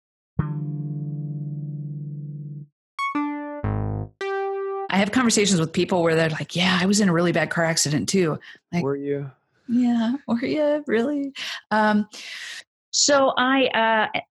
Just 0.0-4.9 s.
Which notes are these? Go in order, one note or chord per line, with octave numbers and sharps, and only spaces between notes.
D3 E3 F3 G3
C#6
D4
G#1
G4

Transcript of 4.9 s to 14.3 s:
I have conversations with people where they're like, "Yeah, I was in a really bad car accident too." Like, were you? Yeah, you really? Um, so I